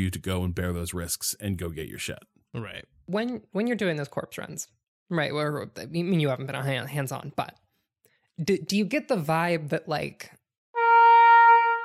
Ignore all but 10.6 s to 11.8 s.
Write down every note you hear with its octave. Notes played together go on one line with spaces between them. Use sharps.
A#4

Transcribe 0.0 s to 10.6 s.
you to go and bear those risks and go get your shit Right. when when you're doing those corpse runs, right? Where I mean, you haven't been hands on, but do, do you get the vibe that like